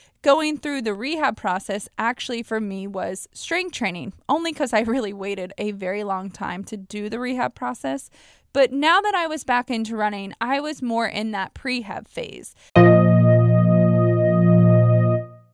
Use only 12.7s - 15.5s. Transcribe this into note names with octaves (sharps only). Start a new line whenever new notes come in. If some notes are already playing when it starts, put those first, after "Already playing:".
A#2 F3 D#5